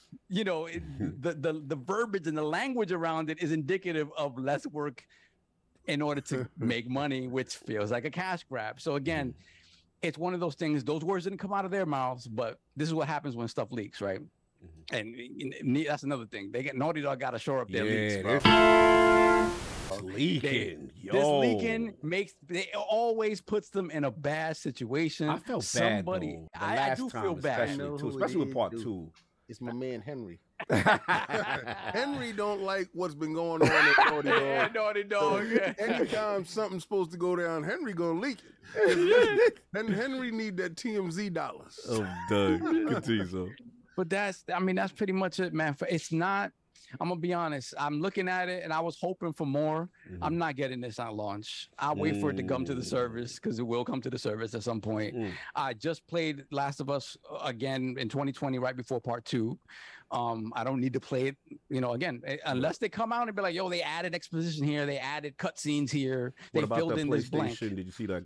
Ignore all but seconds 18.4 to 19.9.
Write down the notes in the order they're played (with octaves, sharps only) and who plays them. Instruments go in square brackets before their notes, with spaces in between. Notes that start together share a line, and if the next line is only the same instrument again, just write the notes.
[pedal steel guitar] A3 E4 A4 [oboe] F4